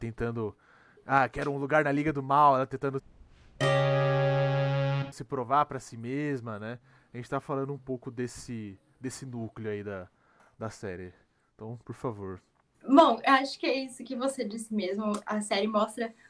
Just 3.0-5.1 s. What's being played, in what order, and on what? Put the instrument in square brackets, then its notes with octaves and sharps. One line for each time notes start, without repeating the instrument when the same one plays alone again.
[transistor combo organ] C#3 [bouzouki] G4 D#5 [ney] C#5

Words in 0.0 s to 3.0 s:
tentando. Ah, quero um lugar na Liga do Mal, ela tentando